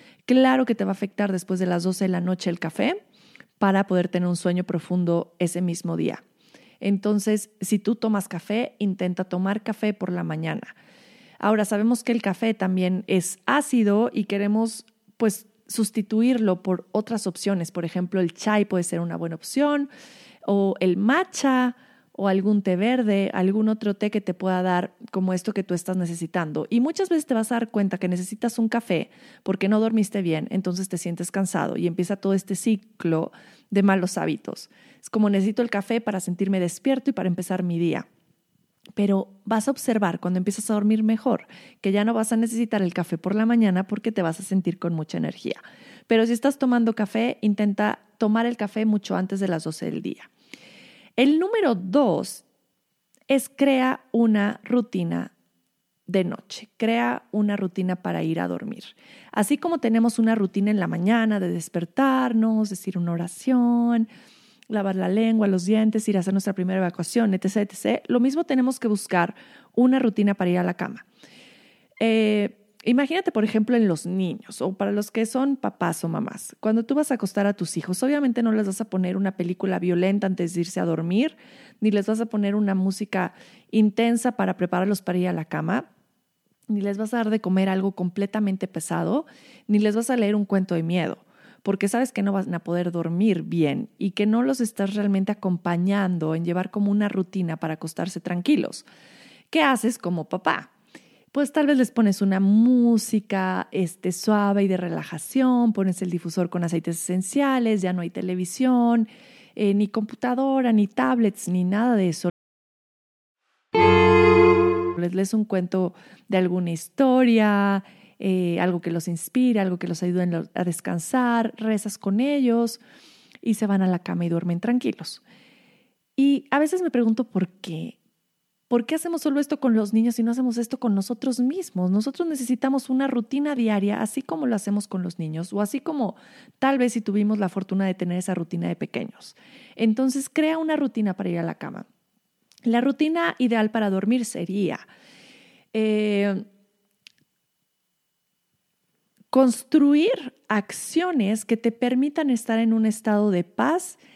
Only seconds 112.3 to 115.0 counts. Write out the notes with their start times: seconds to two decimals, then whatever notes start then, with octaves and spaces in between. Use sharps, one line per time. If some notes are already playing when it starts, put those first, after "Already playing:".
113.75 F#2 F4 G#4 A4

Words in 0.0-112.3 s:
Claro que te va a afectar después de las 12 de la noche el café para poder tener un sueño profundo ese mismo día. Entonces, si tú tomas café, intenta tomar café por la mañana. Ahora sabemos que el café también es ácido y queremos pues sustituirlo por otras opciones. Por ejemplo, el chai puede ser una buena opción, o el matcha, o algún té verde, algún otro té que te pueda dar como esto que tú estás necesitando. Y muchas veces te vas a dar cuenta que necesitas un café porque no dormiste bien, entonces te sientes cansado y empieza todo este ciclo de malos hábitos. Es como necesito el café para sentirme despierto y para empezar mi día. Pero vas a observar cuando empiezas a dormir mejor que ya no vas a necesitar el café por la mañana porque te vas a sentir con mucha energía. Pero si estás tomando café, intenta tomar el café mucho antes de las 12 del día. El número dos es crea una rutina de noche. Crea una rutina para ir a dormir. Así como tenemos una rutina en la mañana de despertarnos, decir una oración, lavar la lengua, los dientes, ir a hacer nuestra primera evacuación, etc., etc. Lo mismo tenemos que buscar una rutina para ir a la cama. Eh, Imagínate, por ejemplo, en los niños o para los que son papás o mamás. Cuando tú vas a acostar a tus hijos, obviamente no les vas a poner una película violenta antes de irse a dormir, ni les vas a poner una música intensa para prepararlos para ir a la cama, ni les vas a dar de comer algo completamente pesado, ni les vas a leer un cuento de miedo, porque sabes que no van a poder dormir bien y que no los estás realmente acompañando en llevar como una rutina para acostarse tranquilos. ¿Qué haces como papá? pues tal vez les pones una música este, suave y de relajación, pones el difusor con aceites esenciales, ya no hay televisión, eh, ni computadora, ni tablets, ni nada de eso.